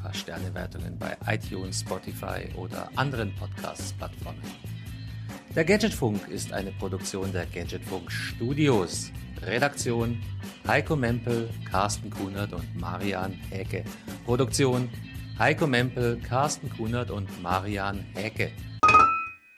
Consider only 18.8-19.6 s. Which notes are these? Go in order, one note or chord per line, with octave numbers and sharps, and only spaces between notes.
D#6
D#7
D#6
E6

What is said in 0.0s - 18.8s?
paar Sternewertungen bei iTunes, Spotify oder anderen Podcast-Plattformen. Der Gadgetfunk ist eine Produktion der Gadgetfunk Studios. Redaktion Heiko Mempel, Carsten Kunert und Marian Häke. Produktion Heiko Mempel, Carsten Kunert und Marian Häke.